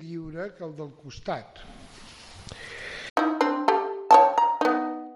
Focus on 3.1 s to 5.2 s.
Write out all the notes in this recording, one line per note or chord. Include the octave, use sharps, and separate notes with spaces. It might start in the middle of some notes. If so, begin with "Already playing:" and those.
D#4 E4
C4 D4
G4 A4
C#5 G5 A5
A#5
B3 D#4